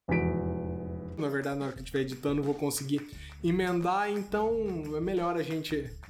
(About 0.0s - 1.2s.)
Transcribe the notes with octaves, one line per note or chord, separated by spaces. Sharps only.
F1 E2 G#2 F#4 B6 D7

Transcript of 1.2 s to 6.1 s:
na verdade, na hora que estiver editando, vou conseguir emendar, então é melhor a gente